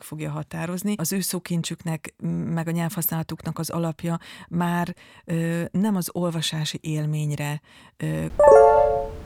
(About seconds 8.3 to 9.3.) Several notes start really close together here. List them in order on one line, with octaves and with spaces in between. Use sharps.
D5 A5 C#5 A4 F5